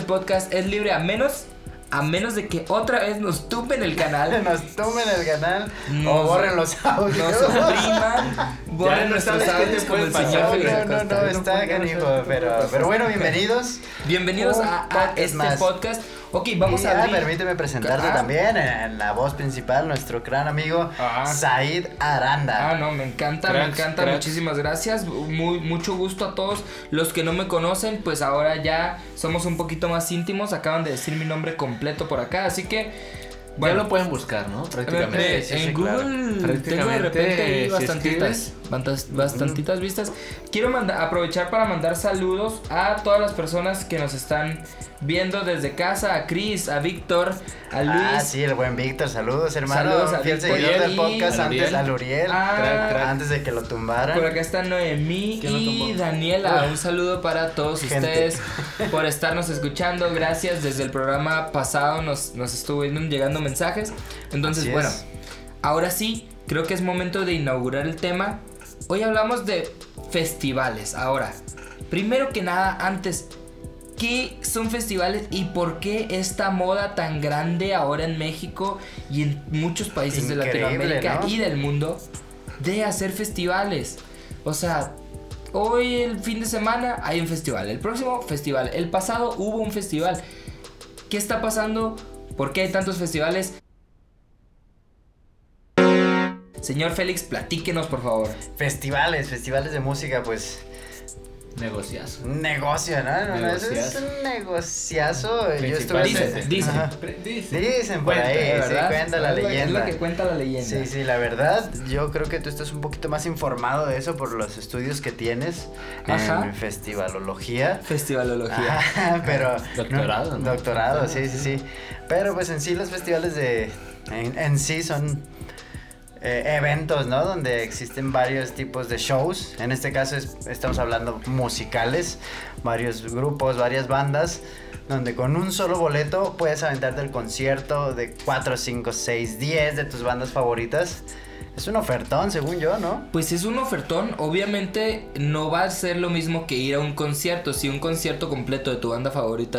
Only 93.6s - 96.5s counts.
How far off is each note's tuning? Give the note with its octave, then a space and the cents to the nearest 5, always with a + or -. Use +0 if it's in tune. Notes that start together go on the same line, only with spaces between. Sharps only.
F#3 +0 C4 +5 A#4 +0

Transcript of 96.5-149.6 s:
Señor Félix, platíquenos por favor. Festivales, festivales de música, pues. Negociazo. Negocio, ¿no? No, no, eso es un negociazo. Yo estuve. Dicen, dicen. Ajá. Dicen por Cuenta, ahí, ¿Eh, sí, cuenta la leyenda. Es lo que cuenta la leyenda. Sí, sí, la verdad, yo creo que tú estás un poquito más informado de eso por los estudios que tienes Ajá. en festivalología. Festivalología. Ajá, pero Doctorado, ¿no? Doctorado, sí, sí, sí. Pero pues en sí los festivales de en, en sí son eh, eventos, ¿no? Donde existen varios tipos de shows. En este caso es- estamos hablando musicales, varios grupos, varias bandas, donde con un solo boleto puedes aventarte el concierto de 4, 5, 6, 10 de tus bandas favoritas. Es un ofertón, según yo, ¿no? Pues es un ofertón, obviamente no va a ser lo mismo que ir a un concierto. Si un concierto completo de tu banda favorita